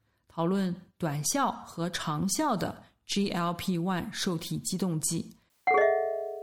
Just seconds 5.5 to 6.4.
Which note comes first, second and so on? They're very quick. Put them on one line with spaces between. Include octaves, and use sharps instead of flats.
F#5 A4 G#4 D#5 E5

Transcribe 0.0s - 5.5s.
讨论短效和长效的 GLP-1 受体激动剂